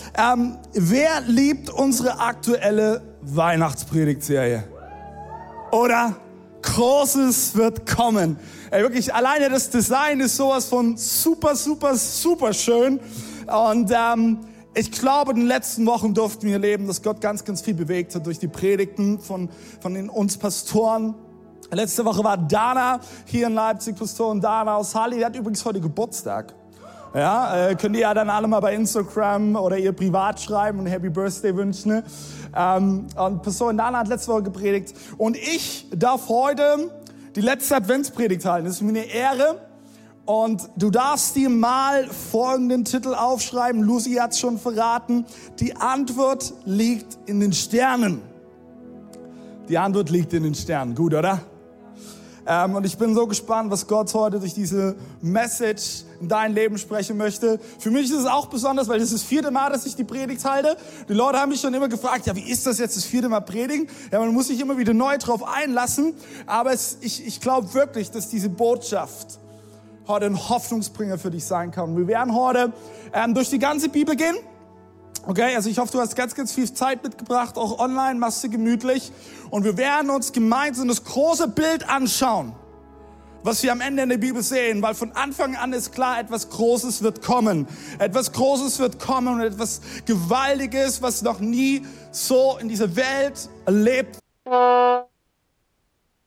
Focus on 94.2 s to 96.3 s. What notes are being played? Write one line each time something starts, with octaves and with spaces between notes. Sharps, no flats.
B3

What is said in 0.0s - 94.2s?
Ähm, wer liebt unsere aktuelle Weihnachtspredigtserie? Oder? Großes wird kommen. Ey, wirklich, alleine das Design ist sowas von super, super, super schön. Und ähm, ich glaube, in den letzten Wochen durften wir erleben, dass Gott ganz, ganz viel bewegt hat durch die Predigten von, von den, uns Pastoren. Letzte Woche war Dana hier in Leipzig, Pastorin Dana aus Halle. Die hat übrigens heute Geburtstag. Ja, äh, könnt ihr ja dann alle mal bei Instagram oder ihr privat schreiben und Happy Birthday wünschen. Ne? Ähm, und Pastorin Dana hat letzte Woche gepredigt. Und ich darf heute die letzte Adventspredigt halten. Das ist mir eine Ehre. Und du darfst dir mal folgenden Titel aufschreiben. Lucy hat's schon verraten. Die Antwort liegt in den Sternen. Die Antwort liegt in den Sternen. Gut, oder? Ähm, und ich bin so gespannt, was Gott heute durch diese Message in dein Leben sprechen möchte. Für mich ist es auch besonders, weil das ist das vierte Mal, dass ich die Predigt halte. Die Leute haben mich schon immer gefragt, ja, wie ist das jetzt das vierte Mal predigen? Ja, man muss sich immer wieder neu drauf einlassen. Aber es, ich, ich glaube wirklich, dass diese Botschaft heute ein Hoffnungsbringer für dich sein kann. Wir werden heute ähm, durch die ganze Bibel gehen. Okay, also ich hoffe, du hast ganz, ganz viel Zeit mitgebracht, auch online, machst du gemütlich. Und wir werden uns gemeinsam das große Bild anschauen, was wir am Ende in der Bibel sehen, weil von Anfang an ist klar, etwas Großes wird kommen. Etwas Großes wird kommen und etwas Gewaltiges, was noch nie so in dieser Welt erlebt